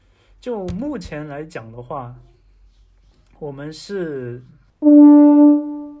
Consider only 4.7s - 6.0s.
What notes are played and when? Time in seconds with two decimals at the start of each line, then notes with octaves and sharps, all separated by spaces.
4.84 D4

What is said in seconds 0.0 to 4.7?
就目前来讲的话，我们是